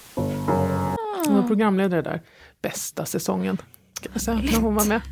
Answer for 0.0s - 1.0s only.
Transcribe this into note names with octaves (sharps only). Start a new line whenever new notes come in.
G1
F#2 C#3